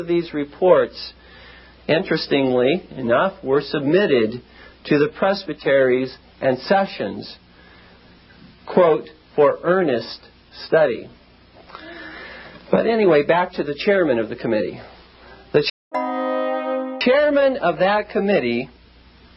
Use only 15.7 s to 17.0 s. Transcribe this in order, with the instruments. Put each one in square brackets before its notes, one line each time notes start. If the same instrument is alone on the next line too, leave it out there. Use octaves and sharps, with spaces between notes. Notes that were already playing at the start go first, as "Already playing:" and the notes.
[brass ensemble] C4 [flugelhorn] D#4 [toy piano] D#5 F#5 B5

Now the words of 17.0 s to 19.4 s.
chairman of that committee,